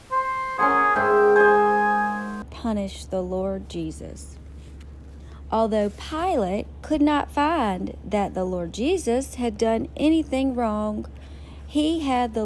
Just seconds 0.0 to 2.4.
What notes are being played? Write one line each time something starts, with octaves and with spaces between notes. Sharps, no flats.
C5
C#4 G#4 A#4 F#5
G#2 E5 G5 C6
C5 D#5 G#5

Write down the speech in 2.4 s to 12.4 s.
punish the Lord Jesus. Although Pilate could not find that the Lord Jesus had done anything wrong, he had the